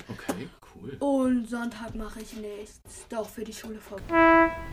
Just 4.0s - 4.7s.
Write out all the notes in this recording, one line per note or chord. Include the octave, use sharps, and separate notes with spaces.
E4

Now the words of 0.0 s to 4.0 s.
okay, cool. Und Sonntag mache ich nichts. Doch, für die Schule vorbereitet.